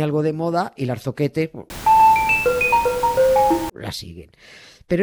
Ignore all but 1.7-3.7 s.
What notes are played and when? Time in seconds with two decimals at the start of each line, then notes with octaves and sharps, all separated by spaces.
1.86 A5
2.00 A5
2.16 D7
2.29 E7
2.46 B4
2.61 D#7
2.72 A#5
2.85 B4
3.03 A#5
3.17 C5
3.36 G#5
3.50 E4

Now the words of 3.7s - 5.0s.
la siguen. Pero